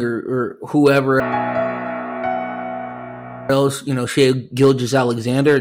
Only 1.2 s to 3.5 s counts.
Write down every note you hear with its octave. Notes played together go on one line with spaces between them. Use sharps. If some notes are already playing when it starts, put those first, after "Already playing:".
Already playing: B1 B2 E5
G#5
E5
F#5